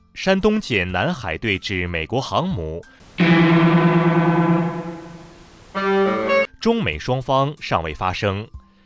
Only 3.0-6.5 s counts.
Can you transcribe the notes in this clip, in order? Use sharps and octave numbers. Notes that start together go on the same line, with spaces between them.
E3 F3
G3
A2
C#5